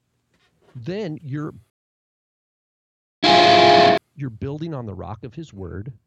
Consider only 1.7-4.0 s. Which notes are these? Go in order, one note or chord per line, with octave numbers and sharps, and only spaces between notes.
E4 F4 G#4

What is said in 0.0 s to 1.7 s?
then you're